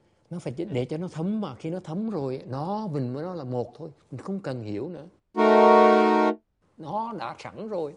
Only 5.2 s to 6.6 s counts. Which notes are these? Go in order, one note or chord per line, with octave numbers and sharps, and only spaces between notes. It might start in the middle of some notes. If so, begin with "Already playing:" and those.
A3 D#4 F#4 A#4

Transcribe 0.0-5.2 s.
Nó phải để cho nó thấm mà. Khi nó thấm rồi nó mình với nó là một thôi. Mình không cần hiểu nữa.